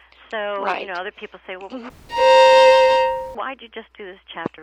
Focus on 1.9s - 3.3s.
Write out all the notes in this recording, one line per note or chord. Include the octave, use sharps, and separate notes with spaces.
C5 A#5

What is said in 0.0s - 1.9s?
So, right. you know, other people say, well, mm-hmm.